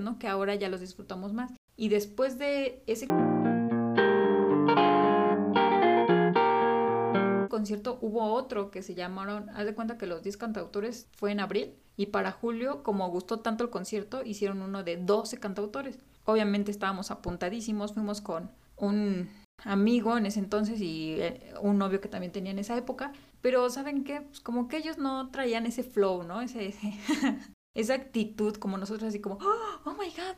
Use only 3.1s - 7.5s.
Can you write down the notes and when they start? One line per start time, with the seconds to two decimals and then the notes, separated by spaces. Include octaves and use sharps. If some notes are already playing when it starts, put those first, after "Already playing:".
Already playing: F3 D#4 G4
3.19 A#2
3.45 A#3
3.71 A#2
3.97 G#3 G4 A#4
4.24 G2
4.51 D3
4.68 A#4
4.76 G2 F4 G#4
5.03 G#3
5.30 G2
5.56 A#3 G4 A#4
5.72 G4
5.82 A#2 F4 G#4
5.97 A#4
6.09 F3 F4 G#4
6.35 A#2 G4 A#4
6.61 A#3
6.88 A#2
7.15 G3